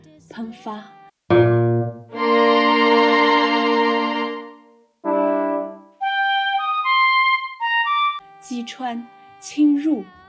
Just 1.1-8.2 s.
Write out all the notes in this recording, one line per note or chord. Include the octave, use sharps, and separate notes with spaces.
A#2
A#3 D4 A#5 C6
G3 D4 E4
G5
D#6
C6
A#5
D6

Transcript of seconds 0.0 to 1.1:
喷发、